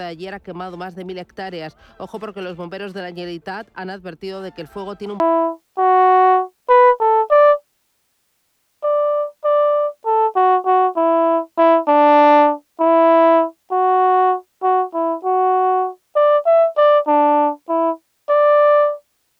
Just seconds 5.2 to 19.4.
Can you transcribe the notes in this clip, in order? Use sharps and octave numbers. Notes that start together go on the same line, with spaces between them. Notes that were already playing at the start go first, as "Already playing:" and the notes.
Already playing: E4
F#4
B4
A4
D5
D5
D5
A4
F#4
F#4
E4
E4
D4
E4
F#4
F#4
E4
F#4
D5
E5
D5
D4
E4
D5